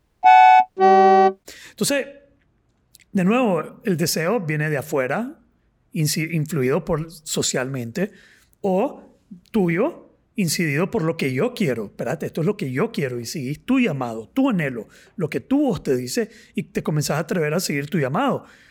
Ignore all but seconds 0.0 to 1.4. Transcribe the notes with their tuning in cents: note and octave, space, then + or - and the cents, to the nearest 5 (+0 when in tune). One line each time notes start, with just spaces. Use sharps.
F#5 +10 A5 -30
G3 +20 G4 -45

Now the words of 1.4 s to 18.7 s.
Entonces, de nuevo, el deseo viene de afuera, influido por socialmente, o tuyo, incidido por lo que yo quiero. Espérate, esto es lo que yo quiero y seguís tu llamado, tu anhelo, lo que tu voz te dice y te comenzás a atrever a seguir tu llamado.